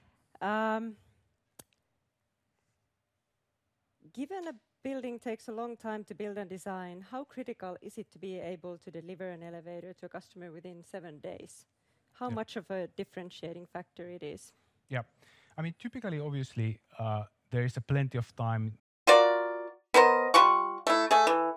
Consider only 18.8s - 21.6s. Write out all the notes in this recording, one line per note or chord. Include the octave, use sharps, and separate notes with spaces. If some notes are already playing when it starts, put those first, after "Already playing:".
F4 F#4 A#4 D5
B3 A#4 C5 D#5
G3 F4 F#5 C#6
A3 E4
A3 G#4
E3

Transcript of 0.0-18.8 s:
Um, given a building takes a long time to build and design, how critical is it to be able to deliver an elevator to a customer within seven days? Yeah. How much of a differentiating factor it is? Yeah. I mean, typically, obviously, uh, there is a plenty of time.